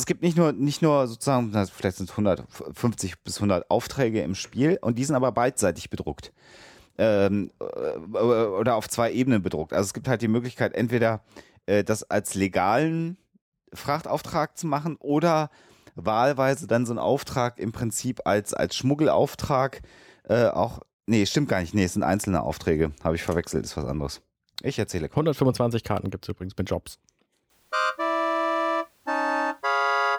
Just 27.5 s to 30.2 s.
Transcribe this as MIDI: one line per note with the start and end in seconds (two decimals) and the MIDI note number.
27.73 27.89 72
27.73 27.89 75
27.73 27.89 86
27.73 27.89 89
27.73 27.89 90
27.99 28.80 64
27.99 28.80 74
29.07 29.50 61
29.07 29.50 63
29.07 29.50 81
29.64 30.15 68
29.64 30.15 73
29.64 30.15 77
29.64 30.15 83